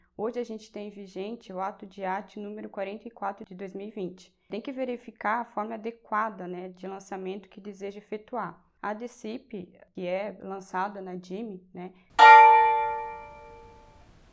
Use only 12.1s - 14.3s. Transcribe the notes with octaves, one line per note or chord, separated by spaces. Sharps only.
A#4 D5 F5 A5